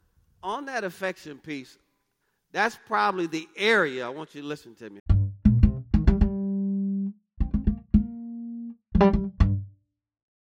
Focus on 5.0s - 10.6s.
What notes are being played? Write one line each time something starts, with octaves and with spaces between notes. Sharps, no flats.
G2
A#2
C3
D#3
G3
G3
C4
C4
A#3
A#3
F3
G3
G3
G2